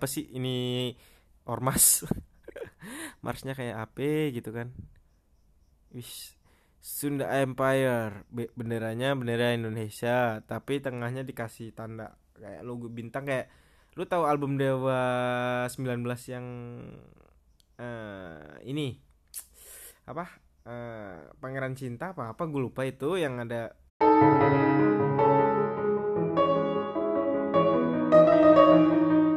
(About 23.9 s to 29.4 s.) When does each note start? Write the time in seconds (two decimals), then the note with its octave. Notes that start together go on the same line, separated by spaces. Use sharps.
24.01 D#4 A4
24.21 C#3
24.41 C#3
24.60 D#4
24.79 G#3
25.00 C#3
25.18 C#4 A4
25.38 G#3
25.57 G#3
25.77 G#3
25.97 G#3
26.16 E3
26.36 C#4 C#5
26.55 G#3
26.75 G#3
26.95 E4
27.15 C#4
27.34 G#3
27.54 E3 C#5
27.73 B3
27.93 D#4
28.12 E3 D#5
28.27 E5
28.32 D#4
28.43 D#5
28.52 D#4 C#5
28.72 E3
28.91 D#4
29.10 D#4